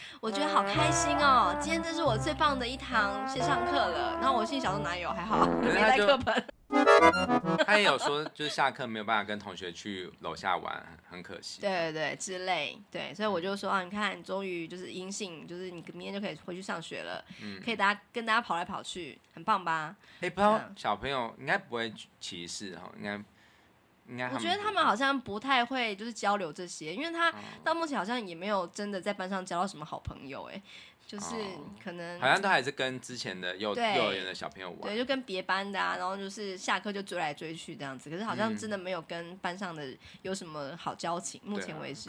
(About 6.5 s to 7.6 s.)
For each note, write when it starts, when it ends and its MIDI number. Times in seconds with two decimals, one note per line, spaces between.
6.73 6.83 60
6.73 6.83 62
6.73 6.83 68
6.86 6.98 68
6.86 6.98 70
6.86 6.98 73
6.86 6.98 74
6.86 6.98 76
6.86 6.98 88
7.01 7.09 42
7.01 7.09 56
7.01 7.09 64
7.01 7.09 71
7.01 7.09 77
7.01 7.09 86
7.13 7.24 41
7.13 7.24 54
7.13 7.24 89
7.27 7.37 49
7.27 7.37 52
7.27 7.37 59
7.43 7.56 52
7.43 7.56 54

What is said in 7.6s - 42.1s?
他也有 说，就是下课没有办法跟同学去楼下玩，很可惜。对对对，之类，对，所以我就说啊，你看，终于就是阴性，就是你明天就可以回去上学了，嗯，可以大家跟大家跑来跑去，很棒吧？哎，不知道小朋友应该不会歧视哈，应该。我觉得他们好像不太会就是交流这些，因为他到目前好像也没有真的在班上交到什么好朋友，哎，就是可能好像都还是跟之前的幼幼儿园的小朋友玩，对，就跟别班的啊，然后就是下课就追来追去这样子，可是好像真的没有跟班上的有什么好交情，目前为止。